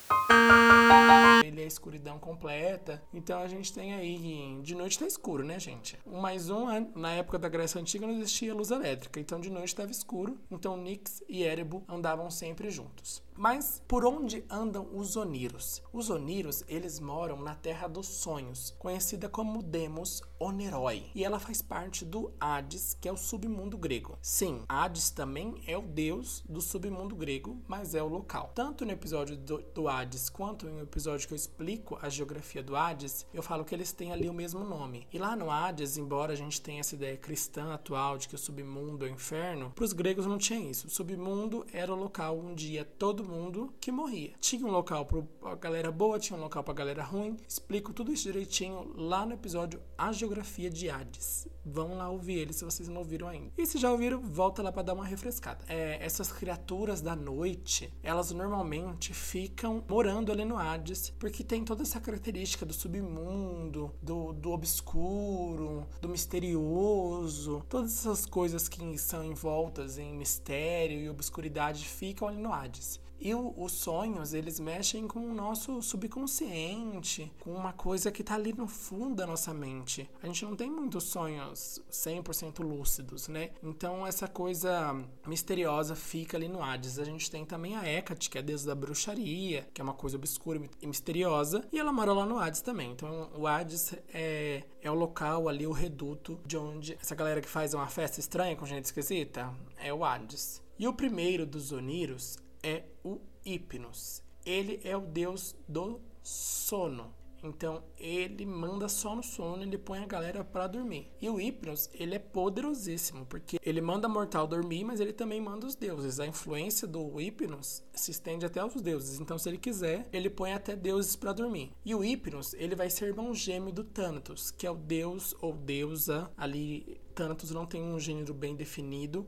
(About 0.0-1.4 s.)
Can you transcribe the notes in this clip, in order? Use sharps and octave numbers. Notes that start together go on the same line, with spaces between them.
C6 D#6
A#3 D#6 G6
D6 F6
D6 F6
G5 A#5
G5 A#5
C6